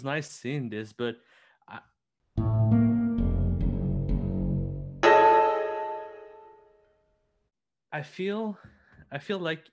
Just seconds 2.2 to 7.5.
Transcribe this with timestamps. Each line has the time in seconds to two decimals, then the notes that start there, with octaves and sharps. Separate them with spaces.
2.37 A2
2.71 A#3
3.18 F1
3.61 F#1
4.09 F#1
5.03 G#4 A4 D#5